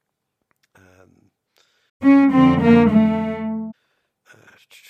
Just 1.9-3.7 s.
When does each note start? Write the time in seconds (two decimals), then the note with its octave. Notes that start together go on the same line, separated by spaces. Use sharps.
2.03 C#4
2.32 F2 D3 F3 C4
2.61 A#3
2.90 A3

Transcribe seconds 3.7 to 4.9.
uh,